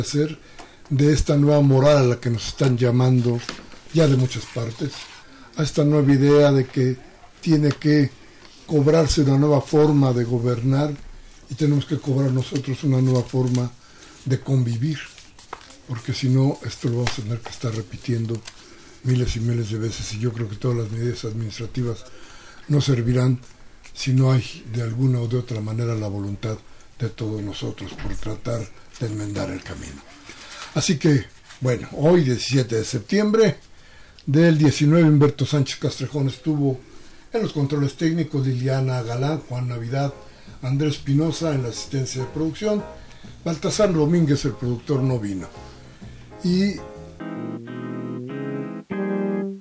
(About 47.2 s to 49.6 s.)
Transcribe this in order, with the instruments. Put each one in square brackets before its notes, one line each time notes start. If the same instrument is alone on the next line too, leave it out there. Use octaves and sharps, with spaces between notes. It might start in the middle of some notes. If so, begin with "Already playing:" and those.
Already playing: [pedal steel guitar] E3 G#3 C4 D#4
[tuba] A#2
[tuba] B2 [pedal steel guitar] E3 G#3 C4 D#4
[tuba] C#3 [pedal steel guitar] E3 G#3 C4 D#4
[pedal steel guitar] F3 A#3 D#4 G#4 C5 [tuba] G3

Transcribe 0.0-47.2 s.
hacer, de esta nueva moral a la que nos están llamando ya de muchas partes, a esta nueva idea de que tiene que cobrarse una nueva forma de gobernar y tenemos que cobrar nosotros una nueva forma de convivir, porque si no, esto lo vamos a tener que estar repitiendo miles y miles de veces y yo creo que todas las medidas administrativas no servirán si no hay de alguna o de otra manera la voluntad de todos nosotros por tratar de enmendar el camino. Así que, bueno, hoy 17 de septiembre del 19 Humberto Sánchez Castrejón estuvo en los controles técnicos Liliana Galán, Juan Navidad, Andrés Pinoza en la asistencia de producción, Baltasar Domínguez, el productor, no vino. Y